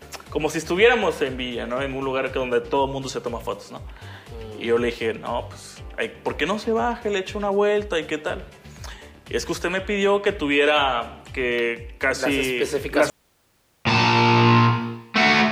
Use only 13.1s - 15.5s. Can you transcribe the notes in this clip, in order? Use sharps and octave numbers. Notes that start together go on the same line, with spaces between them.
A#2 A5
A3 F#4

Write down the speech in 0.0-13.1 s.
como si estuviéramos en Villa, ¿no? En un lugar que donde todo el mundo se toma fotos, ¿no? Y yo le dije, no, pues, ¿por qué no se baje? Le echo una vuelta y qué tal. Y es que usted me pidió que tuviera que casi Las especificaciones.